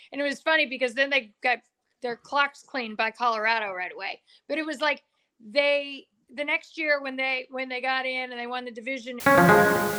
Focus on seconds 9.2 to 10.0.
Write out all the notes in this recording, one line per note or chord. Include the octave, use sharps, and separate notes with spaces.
C#4
F3
G#3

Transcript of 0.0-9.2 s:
And it was funny because then they got their clocks cleaned by Colorado right away. But it was like they the next year when they when they got in and they won the division